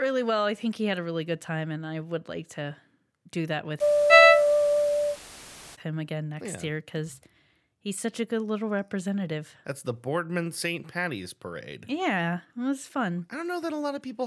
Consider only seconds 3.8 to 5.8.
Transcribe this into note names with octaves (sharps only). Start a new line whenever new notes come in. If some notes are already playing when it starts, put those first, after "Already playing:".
Already playing: D5
E5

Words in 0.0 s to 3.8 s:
really well. I think he had a really good time, and I would like to do that with